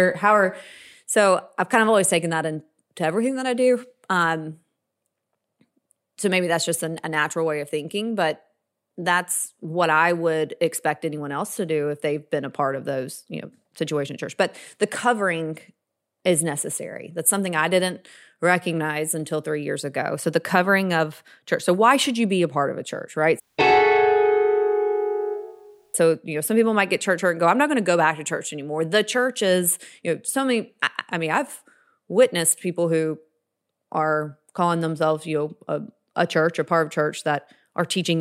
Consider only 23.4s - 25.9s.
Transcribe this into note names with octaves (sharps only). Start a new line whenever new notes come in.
F#4 G#4 A4 E5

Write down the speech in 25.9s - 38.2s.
So you know, some people might get church hurt and go, "I'm not going to go back to church anymore." The church is, you know, so many. I, I mean, I've witnessed people who are calling themselves, you know, a, a church, a part of church that are teaching